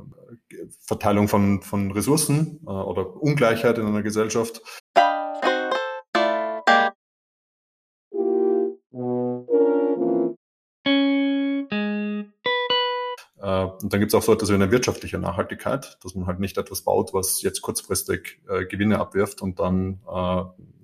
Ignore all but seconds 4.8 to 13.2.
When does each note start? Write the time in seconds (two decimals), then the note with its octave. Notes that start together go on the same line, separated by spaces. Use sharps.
4.96 D4 D#5 F5 G5 B5
5.42 C4 D#4 F#4 C5
5.71 A4 C5
6.15 A3 E4 F4 D5
6.67 G3 G#3 A#3 G4
8.13 A#3 E4 F4 G4
8.95 B2
9.49 C#4 D4 F4 A#4
9.96 E3 F3 A#3 C4 C#4 F4
10.86 C#4
11.72 G#3
12.46 B4
12.70 B4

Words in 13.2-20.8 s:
Äh, und dann gibt es auch so etwas wie eine wirtschaftliche Nachhaltigkeit, dass man halt nicht etwas baut, was jetzt kurzfristig äh, Gewinne abwirft und dann äh,